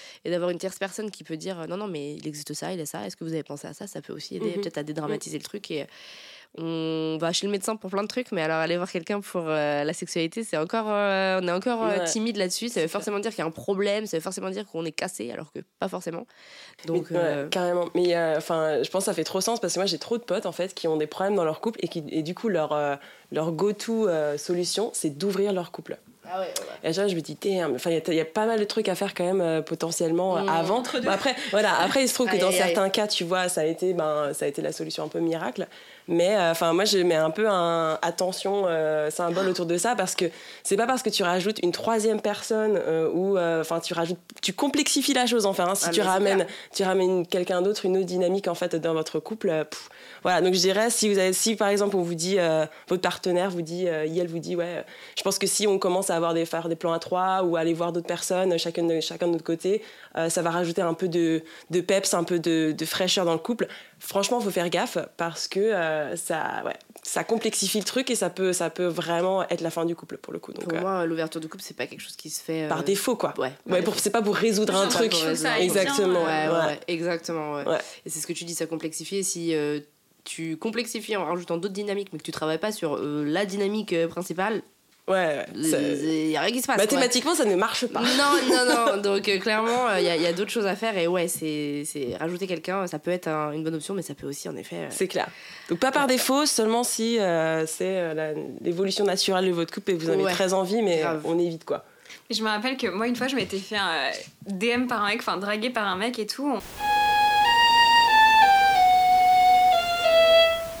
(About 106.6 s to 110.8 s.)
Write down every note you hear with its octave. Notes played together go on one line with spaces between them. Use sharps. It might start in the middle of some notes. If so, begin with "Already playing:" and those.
G#5
A#5
A5
G5
F#5
F5
E5